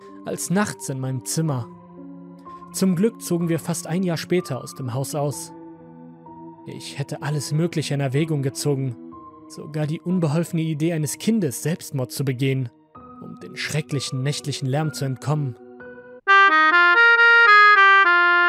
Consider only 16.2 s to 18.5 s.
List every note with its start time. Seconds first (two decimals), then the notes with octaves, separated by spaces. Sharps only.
16.28 G4
16.50 D#4
16.72 F4
16.95 A#4
17.17 A#4
17.47 G#4
17.76 G4
18.05 F4